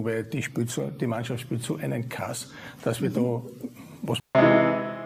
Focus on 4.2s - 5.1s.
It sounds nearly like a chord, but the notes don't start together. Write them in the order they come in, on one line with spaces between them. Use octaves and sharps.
C3 G#3 E3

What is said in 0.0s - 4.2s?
weil die, spielt so, die Mannschaft spielt so einen Kass, dass wir mhm. da was